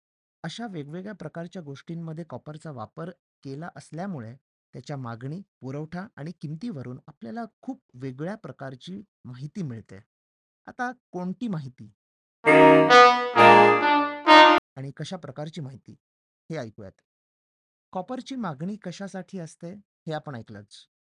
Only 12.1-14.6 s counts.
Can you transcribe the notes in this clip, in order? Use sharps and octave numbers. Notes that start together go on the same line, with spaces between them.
F#2 D#3 A#3
B3
A#2 G#3 A#3 D4 G#4
D4
D4 D#4 F4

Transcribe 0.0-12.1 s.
अशा वेगवेगळ्या प्रकारच्या गोष्टींमध्ये कॉपरचा वापर केला असल्यामुळे त्याच्या मागणी, पुरवठा आणि किमतीवरून आपल्याला खूप वेगळ्या प्रकारची माहिती मिळते. आता कोणती माहिती